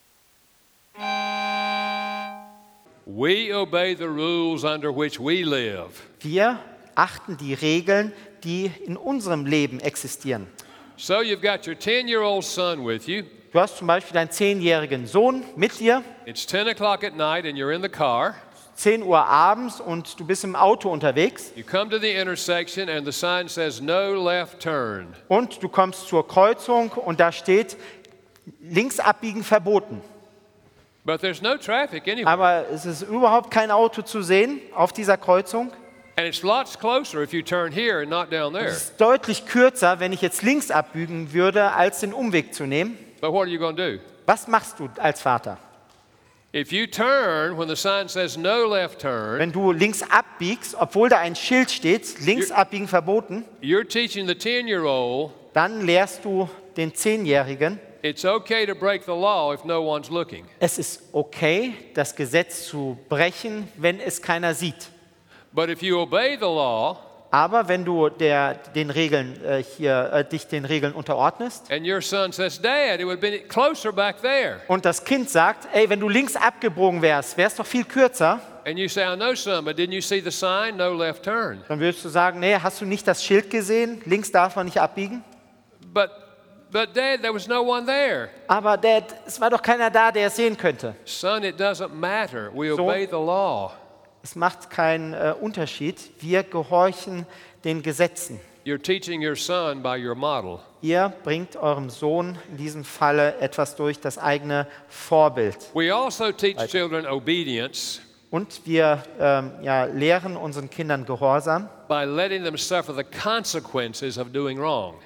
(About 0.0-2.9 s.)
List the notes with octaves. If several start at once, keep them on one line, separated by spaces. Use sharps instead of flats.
G#3 G5